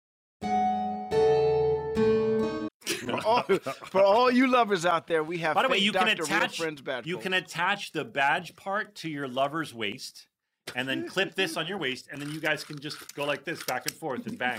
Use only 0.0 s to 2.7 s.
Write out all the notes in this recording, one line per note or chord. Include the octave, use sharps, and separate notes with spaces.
F#2 G#3 F#5
D#2 C#3 E3 A4 D#5 F#5
A#2 C#3 A3
D#4 C#5